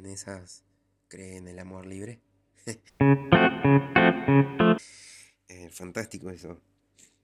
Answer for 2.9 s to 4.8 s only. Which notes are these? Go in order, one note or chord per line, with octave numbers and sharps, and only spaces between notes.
C#3
F3 A3 C4 F#4
C#3
F3 A3 C4 F#4
C#3
F3 A3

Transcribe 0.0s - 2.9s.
Nesas cree en el amor libre.